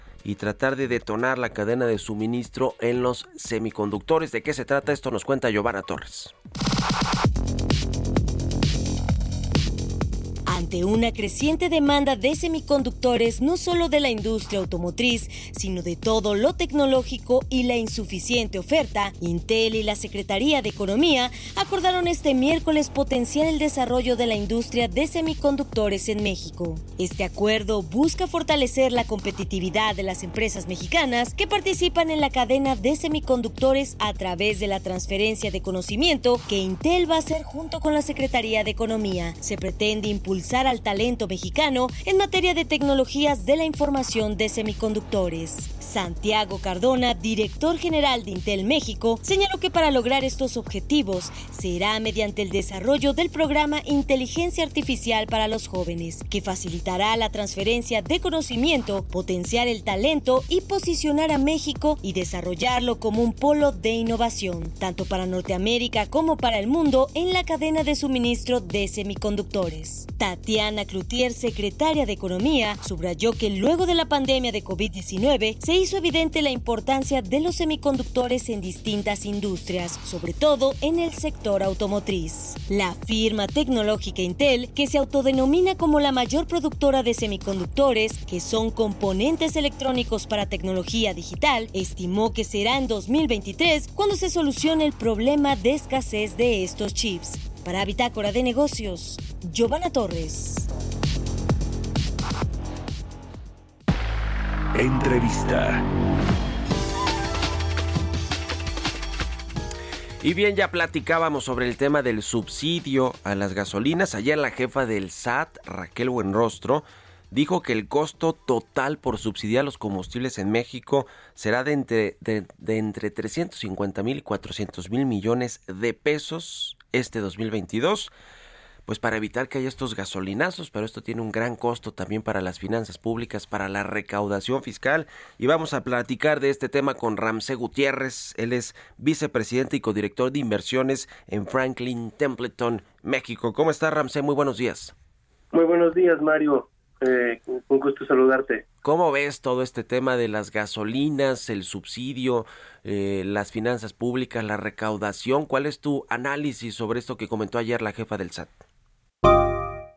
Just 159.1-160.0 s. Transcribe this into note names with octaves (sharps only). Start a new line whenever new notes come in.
G1 C#2 F4 G4 D#5 D6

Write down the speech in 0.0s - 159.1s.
y tratar de detonar la cadena de suministro en los semiconductores. ¿De qué se trata? Esto nos cuenta Giovanna Torres. Ante una creciente demanda de semiconductores, no solo de la industria automotriz, sino de todo lo tecnológico y la insuficiente oferta, Intel y la Secretaría de Economía acordaron este miércoles potenciar el desarrollo de la industria de semiconductores en México. Este acuerdo busca fortalecer la competitividad de las empresas mexicanas que participan en la cadena de semiconductores a través de la transferencia de conocimiento que Intel va a hacer junto con la Secretaría de Economía. Se pretende impulsar al talento mexicano en materia de tecnologías de la información de semiconductores. Santiago Cardona, director general de Intel México, señaló que para lograr estos objetivos será mediante el desarrollo del programa Inteligencia Artificial para los Jóvenes, que facilitará la transferencia de conocimiento, potenciar el talento y posicionar a México y desarrollarlo como un polo de innovación, tanto para Norteamérica como para el mundo en la cadena de suministro de semiconductores. Tatiana Cloutier, secretaria de Economía, subrayó que luego de la pandemia de COVID-19 se hizo evidente la importancia de los semiconductores en distintas industrias, sobre todo en el sector automotriz. La firma tecnológica Intel, que se autodenomina como la mayor productora de semiconductores, que son componentes electrónicos para tecnología digital, estimó que será en 2023 cuando se solucione el problema de escasez de estos chips. Para Bitácora de Negocios, Giovanna Torres. Entrevista. Y bien, ya platicábamos sobre el tema del subsidio a las gasolinas. Ayer la jefa del SAT, Raquel Buenrostro, dijo que el costo total por subsidiar los combustibles en México será de entre, de, de entre 350 mil y 400 mil millones de pesos este 2022 pues para evitar que haya estos gasolinazos, pero esto tiene un gran costo también para las finanzas públicas, para la recaudación fiscal. Y vamos a platicar de este tema con Ramsey Gutiérrez, él es vicepresidente y codirector de inversiones en Franklin Templeton, México. ¿Cómo está Ramsey? Muy buenos días. Muy buenos días, Mario. Eh, un gusto saludarte. ¿Cómo ves todo este tema de las gasolinas, el subsidio, eh, las finanzas públicas, la recaudación? ¿Cuál es tu análisis sobre esto que comentó ayer la jefa del SAT?